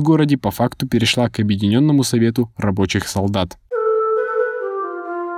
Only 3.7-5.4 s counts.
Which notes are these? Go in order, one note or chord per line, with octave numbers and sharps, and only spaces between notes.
B4
A4
B4
A4
B4
G4
F4
F4